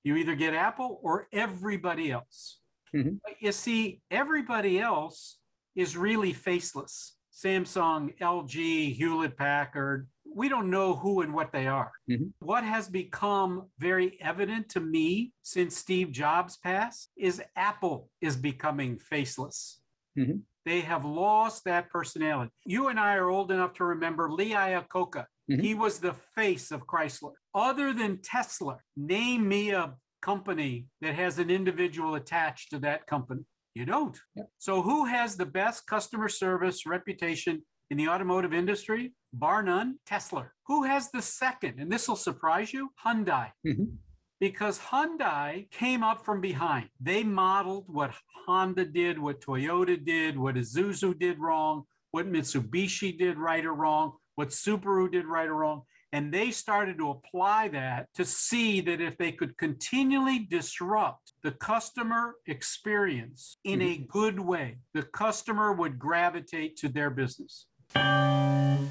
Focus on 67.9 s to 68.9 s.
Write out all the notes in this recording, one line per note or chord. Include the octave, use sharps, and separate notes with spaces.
C#3 D5 G5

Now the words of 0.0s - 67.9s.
You either get Apple or everybody else. Mm-hmm. You see, everybody else is really faceless. Samsung, LG, Hewlett Packard, we don't know who and what they are. Mm-hmm. What has become very evident to me since Steve Jobs passed is Apple is becoming faceless. Mm-hmm. They have lost that personality. You and I are old enough to remember Lee Iacocca. Mm-hmm. He was the face of Chrysler. Other than Tesla, name me a company that has an individual attached to that company? You don't. Yeah. So, who has the best customer service reputation in the automotive industry? Bar none, Tesla. Who has the second? And this will surprise you Hyundai. Mhm. Because Hyundai came up from behind. They modeled what Honda did, what Toyota did, what Isuzu did wrong, what Mitsubishi did right or wrong, what Subaru did right or wrong. And they started to apply that to see that if they could continually disrupt the customer experience in a mm-hmm. good way, the customer would gravitate to their business.